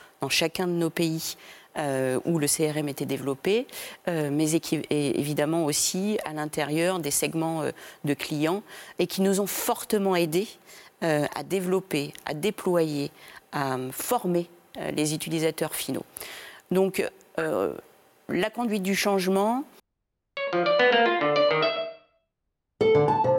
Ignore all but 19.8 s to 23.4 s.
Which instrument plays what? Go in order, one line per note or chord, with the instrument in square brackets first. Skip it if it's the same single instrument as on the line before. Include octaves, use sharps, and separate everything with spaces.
[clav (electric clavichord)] C#5
F3
D5
B3
A#3
F4
D3
D5
D#3
E5
[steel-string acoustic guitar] A4
D3
A5
C3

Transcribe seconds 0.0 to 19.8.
dans chacun de nos pays où le CRM était développé, mais évidemment aussi à l'intérieur des segments de clients et qui nous ont fortement aidés à développer, à déployer, à former euh, les utilisateurs finaux. Donc, euh, la conduite du changement,